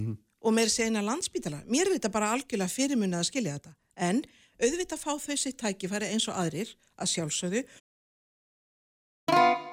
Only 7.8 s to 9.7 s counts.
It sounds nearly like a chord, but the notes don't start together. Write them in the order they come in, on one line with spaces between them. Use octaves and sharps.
E4 F4 B3